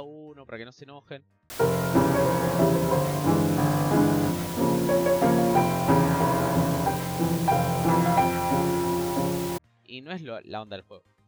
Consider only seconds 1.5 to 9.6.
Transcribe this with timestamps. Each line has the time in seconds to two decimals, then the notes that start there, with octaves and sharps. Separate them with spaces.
1.59 F1 A#4
1.93 E2 C#3 E3 G3
2.14 C#5
2.25 F1 C5
2.43 C5
2.58 E2 C#3 E3 G3 E5
2.75 C5
2.91 G1 C5
3.24 G2 E3 G#3
3.57 G1
3.91 G2 E3 G#3
4.23 F2
4.57 C#3 F3 A#3
4.89 F2 C#5
5.06 C#5
5.21 C#3 F3 A#3 F5
5.38 F5
5.54 F1 G5
5.88 E2 C#3
6.20 F1
6.54 E2 C#3
6.86 F1 G5
7.19 F2 E3
7.48 G5
7.51 F1 F5
7.85 F2 E3
8.06 F5
8.17 F2 G5
8.51 C#3 F3
8.84 F2
9.16 C#3 F3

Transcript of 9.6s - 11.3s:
Y no es lo- la onda del juego.